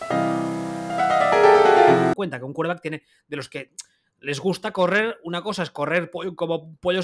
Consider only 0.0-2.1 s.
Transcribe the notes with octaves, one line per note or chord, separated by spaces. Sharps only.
E5
C3 E3 G3 D#5 F5
F5
E5 F#5
D#5 F5
D5 E5
G#4 A#4
G4 A4
G4 A4
F#4 G#4
F4 G4
C3 F3 E4 F#4